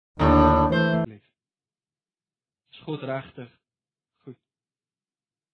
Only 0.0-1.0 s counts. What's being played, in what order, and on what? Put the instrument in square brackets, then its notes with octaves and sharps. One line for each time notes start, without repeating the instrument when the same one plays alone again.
[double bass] D#2 D4 [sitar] A2 D3
[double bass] E3 A3 [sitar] C5